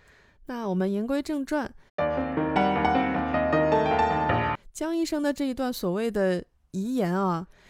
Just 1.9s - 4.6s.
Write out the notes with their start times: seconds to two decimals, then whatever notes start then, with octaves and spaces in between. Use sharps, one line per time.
1.98 D#2 D5
2.17 C4
2.37 D#3
2.56 G3 F#5
2.75 D#2
2.85 F#5
2.95 C4
3.15 D#2
3.34 D#2 D#5
3.53 D#3 D#5
3.72 A3 A5
3.86 G5
3.91 D#2
3.99 A5
4.10 D#2
4.29 A#1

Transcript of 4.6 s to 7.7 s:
江医生的这一段所谓的遗言啊，